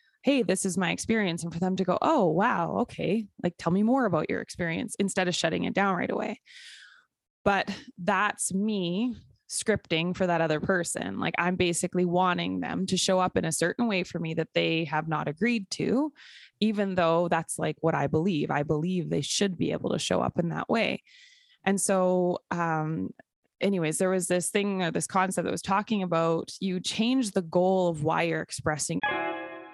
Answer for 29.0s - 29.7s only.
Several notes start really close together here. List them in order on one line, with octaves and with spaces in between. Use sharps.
G#5 D5 C5 F#4 E4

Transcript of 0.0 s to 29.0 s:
hey this is my experience and for them to go oh wow okay like tell me more about your experience instead of shutting it down right away but that's me scripting for that other person. Like I'm basically wanting them to show up in a certain way for me that they have not agreed to, even though that's like what I believe. I believe they should be able to show up in that way. And so, um, anyways, there was this thing or this concept that was talking about you change the goal of why you're expressing